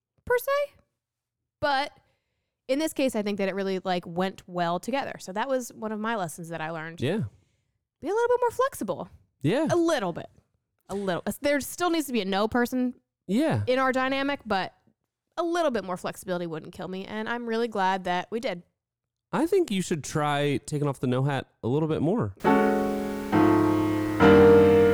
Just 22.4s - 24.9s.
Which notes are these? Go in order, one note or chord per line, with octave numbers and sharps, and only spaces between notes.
G#3 C#4 F#4 A4
G#2 F3 A3
F#2 D#3 G3 A#3 D4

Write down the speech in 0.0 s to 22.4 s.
per se. But in this case, I think that it really like went well together. So that was one of my lessons that I learned. Yeah. Be a little bit more flexible, Yeah. a little bit, a little. There still needs to be a no person Yeah. in our dynamic, but a little bit more flexibility wouldn't kill me, and I'm really glad that we did. I think you should try taking off the no hat a little bit more.